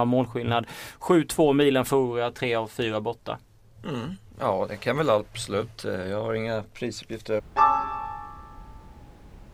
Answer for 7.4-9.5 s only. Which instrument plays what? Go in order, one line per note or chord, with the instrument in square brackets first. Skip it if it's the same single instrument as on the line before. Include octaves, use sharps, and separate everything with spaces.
[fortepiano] G#5 A5 C#6 D6 E6